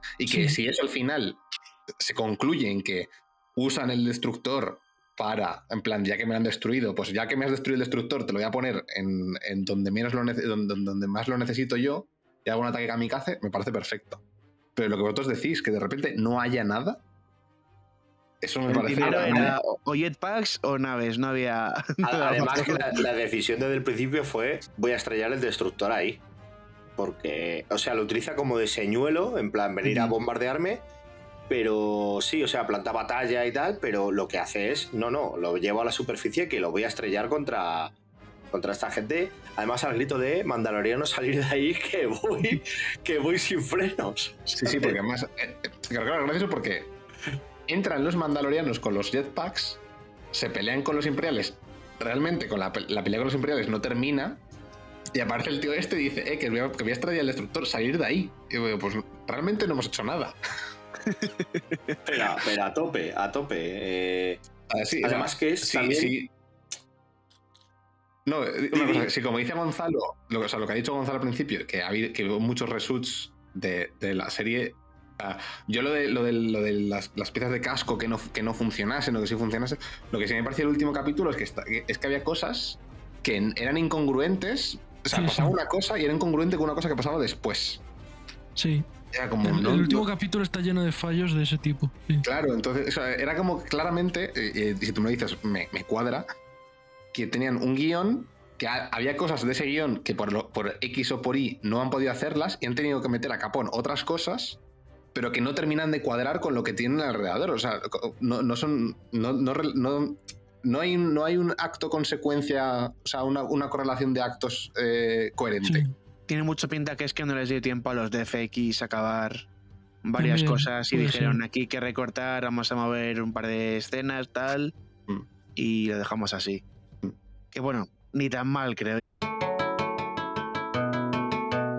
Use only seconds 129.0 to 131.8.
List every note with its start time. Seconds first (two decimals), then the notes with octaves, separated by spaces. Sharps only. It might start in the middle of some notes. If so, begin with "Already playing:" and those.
129.22 A3
129.41 F#3
129.59 E4
129.79 A3
129.98 A3
130.17 E4
130.36 A3
130.55 E4
130.74 B2
130.93 E4
131.13 A3
131.31 A3
131.51 B2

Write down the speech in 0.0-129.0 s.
Y que Sí. si eso al final se concluye en que usan el destructor para, en plan, ya que me han destruido, pues ya que me has destruido el destructor, te lo voy a poner en, en donde, menos lo donde, donde más lo necesito yo, y hago un ataque kamikaze, me parece perfecto. Pero lo que vosotros decís, que de repente no haya nada, eso me El parece... dinero era o jetpacks o naves, no había. Además, que la, la decisión desde el principio fue: voy a estrellar el destructor ahí. Porque, o sea, lo utiliza como de señuelo, en plan, venir a bombardearme. Pero sí, o sea, planta batalla y tal, pero lo que hace es, no, no, lo llevo a la superficie que lo voy a estrellar contra, contra esta gente. Además, al grito de Mandaloriano salir de ahí que voy, que voy sin frenos. Sí, sí, porque además. eh, eh, claro, claro, gracioso porque entran los mandalorianos con los jetpacks, se pelean con los imperiales. Realmente, con la, la pelea con los imperiales no termina. Y aparece el tío este y dice, eh, que voy a, que voy a extraer al destructor, salir de ahí. Y yo digo, pues realmente no hemos hecho nada. Pero, pero a tope, a tope. eh. Ah, sí, Además, o sea, que es sí, también- sí. No, una cosa, si como dice Gonzalo, lo, que- o sea, lo que ha dicho Gonzalo al principio, que ha habido que hubo muchos reshoots de, de la serie. Yo lo de, lo de, lo de las, las piezas de casco que no, que no funcionasen o que sí funcionasen, lo que sí me pareció el último capítulo es que, está- es que había cosas que eran incongruentes. O sea, Sí, pasaba sí. una cosa y era incongruente con una cosa que pasaba después. Sí. Era como. El, no- el último capítulo está lleno de fallos de ese tipo. sí. Claro, entonces o sea, era como claramente, eh, eh, si tú me dices, me, me cuadra, que tenían un guion que había cosas de ese guion que por, por X o por Y no han podido hacerlas y han tenido que meter a capón otras cosas, pero que no terminan de cuadrar con lo que tienen alrededor. O sea, no, son. No, no, hay, no hay un acto consecuencia, o sea, una, correlación de actos eh, coherente. Tiene mucho pinta que es que no les dio tiempo a los de FX a acabar varias cosas y dijeron aquí que recortar, vamos a mover un par de escenas, tal, mm. y lo dejamos así. Mm. Que bueno, ni tan mal, creo